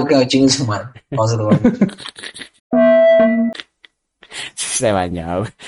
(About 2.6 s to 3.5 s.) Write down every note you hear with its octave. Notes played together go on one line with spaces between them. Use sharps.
B3 E5
A#3